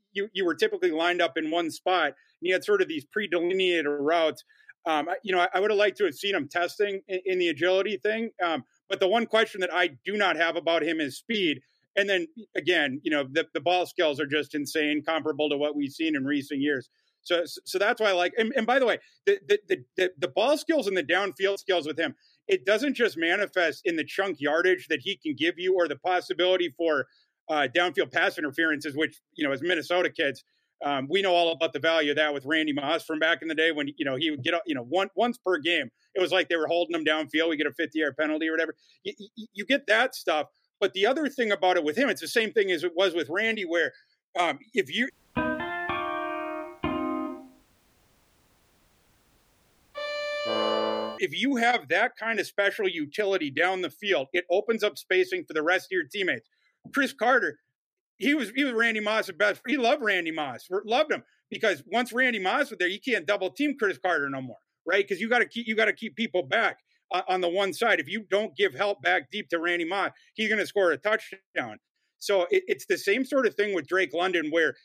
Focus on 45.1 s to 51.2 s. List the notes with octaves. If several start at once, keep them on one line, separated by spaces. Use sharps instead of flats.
B3 D#4
F4 A5
D#4 F4 G5 C#6 D6
C4 D#4 F4
D5
A2 E4 B4 C5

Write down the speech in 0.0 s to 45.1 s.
you you were typically lined up in one spot, and you had sort of these pre-delineated routes. Um, you know, I, I, would have liked to have seen him testing in, in the agility thing. Um, but the one question that I do not have about him is speed. And then again, you know, the, the ball skills are just insane, comparable to what we've seen in recent years. So, so that's why I like. And, and by the way, the, the the the ball skills and the downfield skills with him, it doesn't just manifest in the chunk yardage that he can give you, or the possibility for uh, downfield pass interferences, which you know, as Minnesota kids, um, we know all about the value of that with Randy Moss from back in the day when you know he would get you know one, once per game. It was like they were holding him downfield. We get a 50 yard penalty or whatever. You, you, you get that stuff. But the other thing about it with him, it's the same thing as it was with Randy, where um, if you